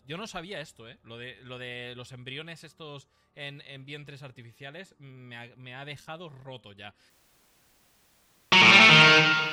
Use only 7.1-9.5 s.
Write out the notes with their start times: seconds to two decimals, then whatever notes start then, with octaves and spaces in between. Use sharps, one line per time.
8.53 F#3
8.62 A2
8.71 G3
8.80 A3
8.89 D#3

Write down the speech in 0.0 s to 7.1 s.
Yo no sabía esto, ¿eh? Lo de, lo de los embriones estos en, vientres artificiales me ha, dejado roto ya.